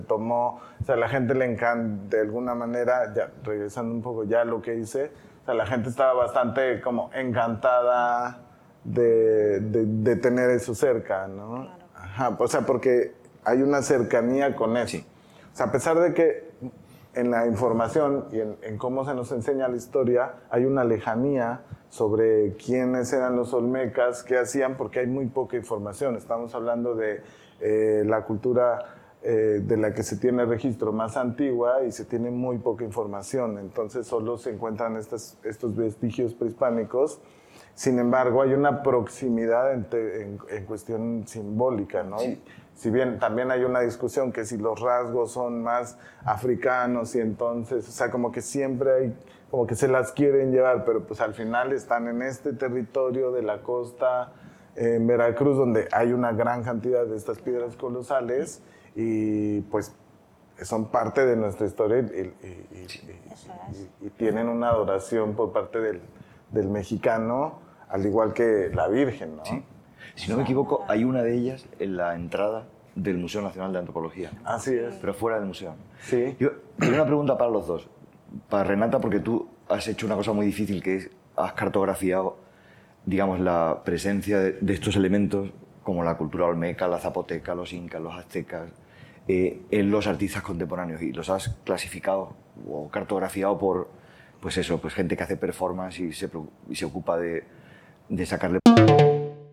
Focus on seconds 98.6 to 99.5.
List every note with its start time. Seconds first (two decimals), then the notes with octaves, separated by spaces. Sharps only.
98.66 A#3
98.77 A2
98.88 D3
98.99 D3